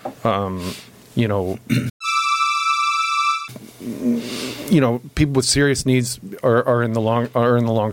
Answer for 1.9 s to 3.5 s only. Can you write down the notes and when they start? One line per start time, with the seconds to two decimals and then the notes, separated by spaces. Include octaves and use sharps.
2.00 D6 E6